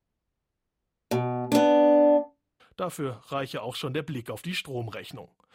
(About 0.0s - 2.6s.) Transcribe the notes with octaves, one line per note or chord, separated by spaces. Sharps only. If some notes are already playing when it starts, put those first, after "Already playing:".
B2
B3 D4